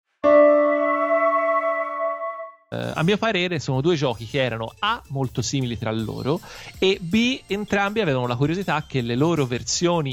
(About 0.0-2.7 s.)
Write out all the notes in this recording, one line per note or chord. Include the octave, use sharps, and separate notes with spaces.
D4 E5 C#6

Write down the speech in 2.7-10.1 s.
a mio parere sono due giochi che erano A molto simili tra loro e B entrambi avevano la curiosità che le loro versioni